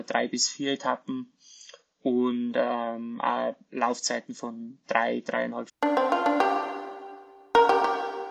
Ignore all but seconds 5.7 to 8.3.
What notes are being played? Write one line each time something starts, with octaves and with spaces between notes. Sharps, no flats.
D4
C4
F4
D4
G4
A#4
G4
G4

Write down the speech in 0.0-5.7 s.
drei bis vier Etappen und ähm, auch Laufzeiten von drei, dreieinhalb